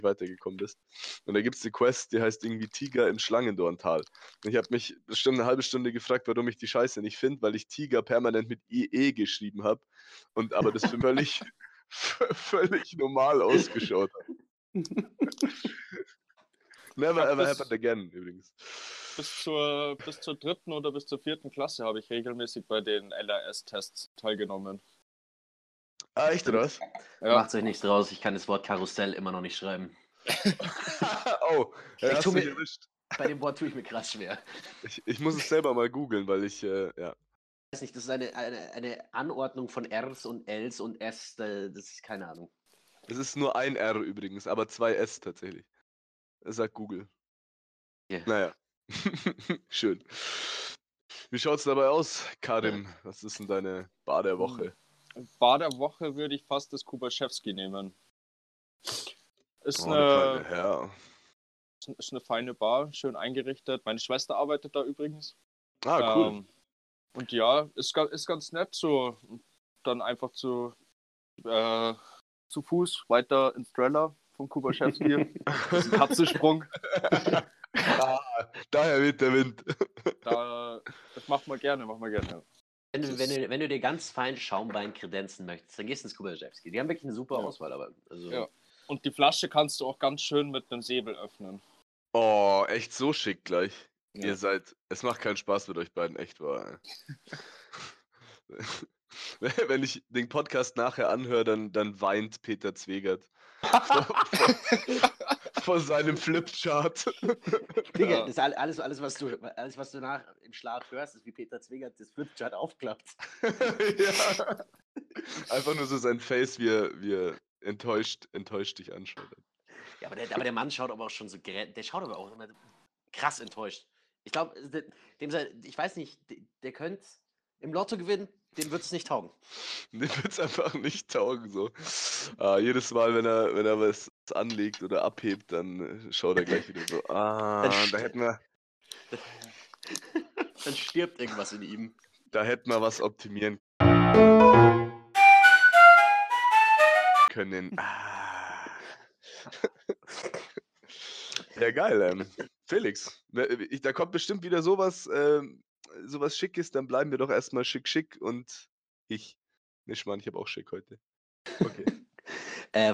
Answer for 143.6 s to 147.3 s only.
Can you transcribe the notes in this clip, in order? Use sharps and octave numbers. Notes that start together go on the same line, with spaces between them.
A#1
A3
B4
A#2
G5
F#6
F5
G#5
B5
A5
D#5
F#5
D6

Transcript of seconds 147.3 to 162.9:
können. Ah. Ja, geil. Ähm. Felix, ich, da kommt bestimmt wieder sowas, ähm, sowas Schickes, dann bleiben wir doch erstmal schick, schick und ich. Nicht, Mann, ich habe auch schick heute. Okay. Äh,